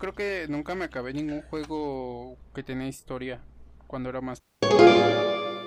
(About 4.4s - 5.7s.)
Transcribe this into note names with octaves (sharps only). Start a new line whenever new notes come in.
C#5
G#4
F4
D5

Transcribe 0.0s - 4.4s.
creo que nunca me acabé ningún juego que tenía historia cuando era más